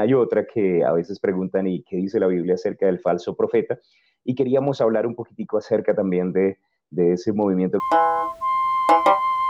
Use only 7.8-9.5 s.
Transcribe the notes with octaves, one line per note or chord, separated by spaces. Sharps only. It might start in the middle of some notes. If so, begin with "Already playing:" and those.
Already playing: C6
E3
C6
E3
G3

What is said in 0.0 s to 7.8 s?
hay otra que a veces preguntan, ¿y qué dice la Biblia acerca del falso profeta? Y queríamos hablar un poquitico acerca también de, de ese movimiento